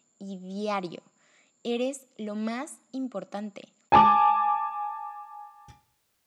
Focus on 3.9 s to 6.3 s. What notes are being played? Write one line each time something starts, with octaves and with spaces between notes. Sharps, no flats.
G#5 A5 D6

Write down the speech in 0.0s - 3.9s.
y diario. Eres lo más importante.